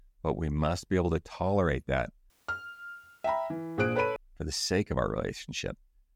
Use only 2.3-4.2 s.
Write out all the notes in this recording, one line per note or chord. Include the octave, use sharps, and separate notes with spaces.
F6
E5 G5 A#5 B5
E3
A#1 A#2 G#4 C5 F#6 D7
A4 B4 C#5 B5 D#7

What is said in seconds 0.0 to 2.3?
but we must be able to tolerate that